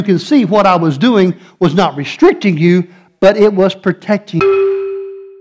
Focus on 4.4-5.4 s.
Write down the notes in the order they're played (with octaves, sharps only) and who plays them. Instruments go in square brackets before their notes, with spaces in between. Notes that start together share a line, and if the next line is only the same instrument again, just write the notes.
[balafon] G4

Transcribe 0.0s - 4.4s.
can see what I was doing was not restricting you, but it was protecting